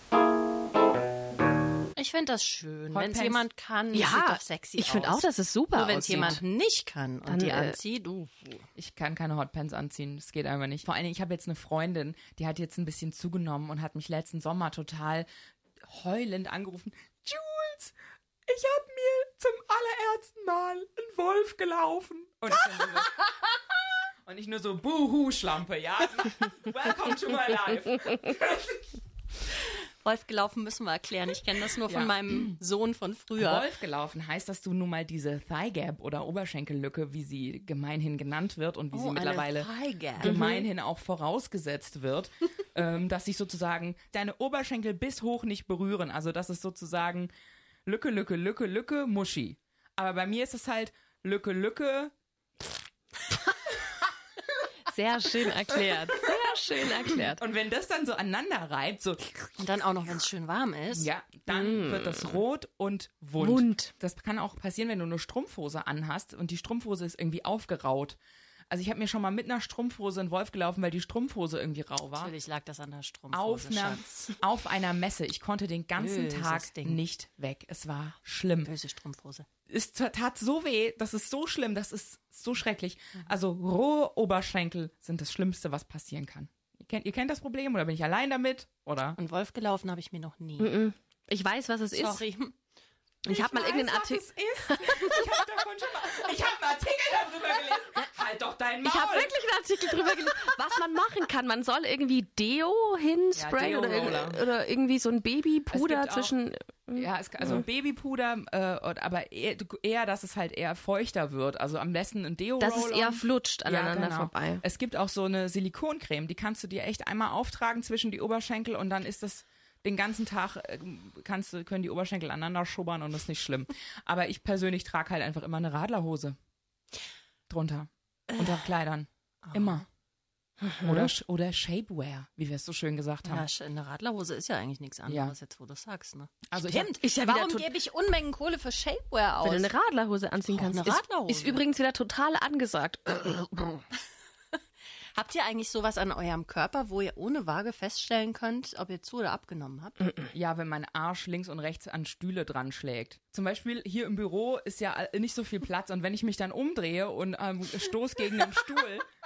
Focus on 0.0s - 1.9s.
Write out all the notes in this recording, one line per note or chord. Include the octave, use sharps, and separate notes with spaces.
A#3 E4 F4 G#4
G#3 C4 E4 A4
B2
D#2 A#2 C#5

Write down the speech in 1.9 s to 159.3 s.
Ich finde das schön. Wenn es jemand kann, sieht doch sexy ich finde auch, dass es super Nur wenn es jemand nicht kann und Dann, die äh, anzieht, du. Ich kann keine Hotpants anziehen. Das geht einfach nicht. Vor allen Dingen, ich habe jetzt eine Freundin, die hat jetzt ein bisschen zugenommen und hat mich letzten Sommer total heulend angerufen. Jules, ich habe mir zum allerersten Mal einen Wolf gelaufen. Und ich, dann so, und ich nur so, buhu, Schlampe, ja? Welcome to my life. Wolf gelaufen müssen wir erklären. Ich kenne das nur von Ja. meinem Sohn von früher. Wolf gelaufen heißt, dass du nun mal diese Thigh Gap oder Oberschenkellücke, wie sie gemeinhin genannt wird und wie sie Oh, eine mittlerweile gemeinhin auch vorausgesetzt wird, ähm, dass sich sozusagen deine Oberschenkel bis hoch nicht berühren. Also das ist sozusagen Lücke, Lücke, Lücke, Lücke, Muschi. Aber bei mir ist es halt Lücke, Lücke. Sehr schön erklärt. Sehr schön erklärt. Und wenn das dann so aneinander reibt, so Und dann auch noch, wenn es schön warm ist. Ja, dann wird das rot und wund. Wund. Das kann auch passieren, wenn du eine Strumpfhose anhast und die Strumpfhose ist irgendwie aufgeraut. Also ich habe mir schon mal mit einer Strumpfhose in Wolf gelaufen, weil die Strumpfhose irgendwie rau war. Natürlich lag das an der Auf Strumpfhose, einer, Schatz. auf einer Messe. Ich konnte den ganzen Böses Tag Ding. nicht weg. Es war schlimm. Böse Strumpfhose. Es tat so weh, das ist so schlimm, das ist so schrecklich. Also rohe Oberschenkel sind das Schlimmste, was passieren kann. Ihr kennt, ihr kennt das Problem oder bin ich allein damit? Oder? Und Wolf gelaufen habe ich mir noch nie. Ich weiß, was es ist. Sorry. Ich habe mal weiß, irgendeinen Artikel. Ich habe davon schon mal. Ich habe einen Artikel darüber gelesen. Halt doch dein Maul. Ich habe wirklich einen Artikel drüber gelesen, was man machen kann. Man soll irgendwie Deo hinsprayen Ja, oder, Deo-Roller. irg- oder irgendwie so ein Babypuder auch- zwischen. Ja, es, also Babypuder, äh, aber eher, eher, dass es halt eher feuchter wird. Also am besten ein deo Dass es eher flutscht aneinander genau. vorbei. Es gibt auch so eine Silikoncreme, die kannst du dir echt einmal auftragen zwischen die Oberschenkel und dann ist das den ganzen Tag äh, kannst du können die Oberschenkel aneinander schubbern und das ist nicht schlimm. Aber ich persönlich trage halt einfach immer eine Radlerhose drunter unter Kleidern immer. Oder sch- oder Shapewear, wie wir es so schön gesagt haben. Ja, eine Radlerhose ist ja eigentlich nichts anderes, jetzt wo du sagst, ne? Also ich hab- Stimmt. Ist ja wieder Warum gebe ich Unmengen Kohle für Shapewear aus? Wenn du eine Radlerhose anziehen brauch kannst. eine ist- Radlerhose. Ist, übrigens wieder total angesagt. Habt ihr eigentlich sowas an eurem Körper, wo ihr ohne Waage feststellen könnt, ob ihr zu oder abgenommen habt? Ja, wenn mein Arsch links und rechts an Stühle dran schlägt. Zum Beispiel hier im Büro ist ja nicht so viel Platz und wenn ich mich dann umdrehe und ähm, stoß gegen den Stuhl,